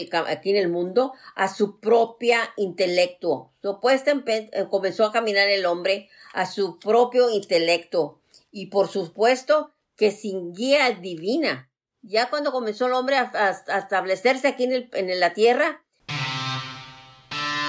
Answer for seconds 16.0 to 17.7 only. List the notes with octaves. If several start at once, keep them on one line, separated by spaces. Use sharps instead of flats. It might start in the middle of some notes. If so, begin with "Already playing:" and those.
D3
C3
D3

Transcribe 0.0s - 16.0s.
aquí en el mundo a su propia intelecto. Eh, comenzó a caminar el hombre a su propio intelecto. Y por supuesto que sin guía divina. Ya cuando comenzó el hombre a, establecerse aquí en, el, en la tierra,